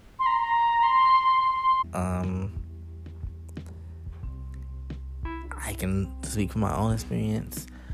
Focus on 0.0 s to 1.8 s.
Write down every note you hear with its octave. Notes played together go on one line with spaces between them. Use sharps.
C6
A#5
A#5
C6
C6
C6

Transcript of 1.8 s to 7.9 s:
Um, I can speak from my own experience.